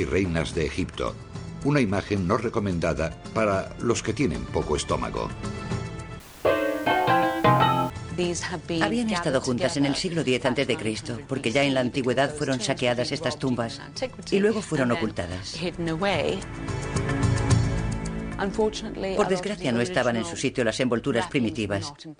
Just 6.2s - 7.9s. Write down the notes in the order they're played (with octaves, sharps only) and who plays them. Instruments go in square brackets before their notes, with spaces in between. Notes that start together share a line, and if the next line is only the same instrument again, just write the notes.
[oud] D4 D#4 C5 [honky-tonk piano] A4 C#5 E5
[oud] D#4 F#4 C5 [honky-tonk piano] F5 G#5 A5
[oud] F3 C4 E4 [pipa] C5 G5
[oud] E4
[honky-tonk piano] B1 [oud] E2 C3 F3 [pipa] G#3
[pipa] A4 D#5 [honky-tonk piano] G#5 E6 F#7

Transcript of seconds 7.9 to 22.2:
Habían estado juntas en el siglo X a.C., porque ya en la antigüedad fueron saqueadas estas tumbas y luego fueron ocultadas. Por desgracia no estaban en su sitio las envolturas primitivas.